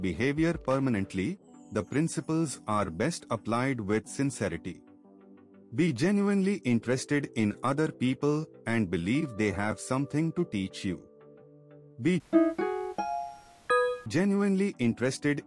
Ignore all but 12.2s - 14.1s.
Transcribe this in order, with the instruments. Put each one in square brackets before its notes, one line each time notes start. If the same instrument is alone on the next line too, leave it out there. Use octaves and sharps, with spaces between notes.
[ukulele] D#4 E4
F#4 G#4
[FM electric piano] F5 [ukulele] G#5
[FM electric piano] B4 D#6 G#6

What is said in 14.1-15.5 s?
genuinely interested